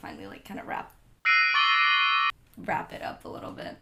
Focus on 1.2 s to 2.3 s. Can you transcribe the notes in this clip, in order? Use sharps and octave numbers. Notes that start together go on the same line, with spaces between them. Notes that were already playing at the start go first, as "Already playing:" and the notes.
E6 F#6 A#6 C7 D7 D#7
C#6 D6 A6 D7 F#7 G7
D7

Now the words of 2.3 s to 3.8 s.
wrap it up a little bit.